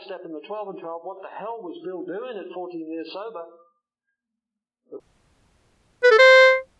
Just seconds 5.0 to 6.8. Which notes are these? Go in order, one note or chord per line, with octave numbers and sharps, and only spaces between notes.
B4
A4
C5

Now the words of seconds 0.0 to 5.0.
step in the 12 and 12, what the hell was Bill doing at 14 years sober? It